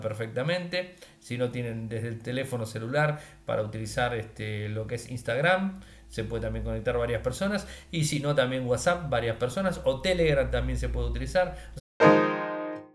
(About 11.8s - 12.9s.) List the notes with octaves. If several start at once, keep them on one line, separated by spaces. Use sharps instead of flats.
D#3 F3 G#3 D#4 A#4 C5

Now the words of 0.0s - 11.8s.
perfectamente. Si no tienen desde el teléfono celular para utilizar este, lo que es Instagram, se puede también conectar varias personas y si no también WhatsApp varias personas o Telegram también se puede utilizar o